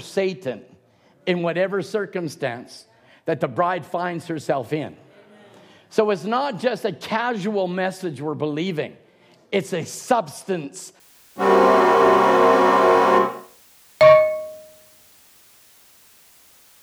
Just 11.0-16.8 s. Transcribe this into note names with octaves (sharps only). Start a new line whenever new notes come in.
C3 G3 A#3 C4 C#4 F#4
D#5 C#6